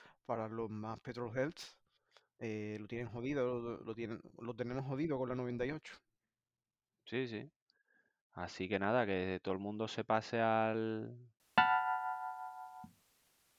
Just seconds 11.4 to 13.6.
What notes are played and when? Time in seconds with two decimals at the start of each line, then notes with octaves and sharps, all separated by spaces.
11.58 F#5 A5 B5 F6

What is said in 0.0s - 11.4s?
para los más petrol heads. eh, lo tienen jodido, lo, lo tienen, lo tenemos jodido con la 98. Sí, sí. Así que nada, que todo el mundo se pase al,